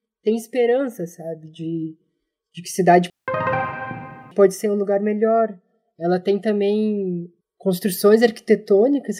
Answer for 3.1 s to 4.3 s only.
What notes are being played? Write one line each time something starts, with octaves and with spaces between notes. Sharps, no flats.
C5
D#5
A#5
C5
G5